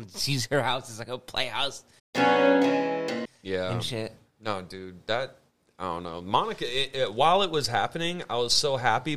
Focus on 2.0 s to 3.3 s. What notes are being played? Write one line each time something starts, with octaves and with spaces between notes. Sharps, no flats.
C#3 F#3 B3 C#4 D4 F#4
E3 G#3 C#4 E4
A#2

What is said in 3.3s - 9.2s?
Yeah. and shit. No, dude, that I don't know. Monica, it, it, while it was happening, I was so happy.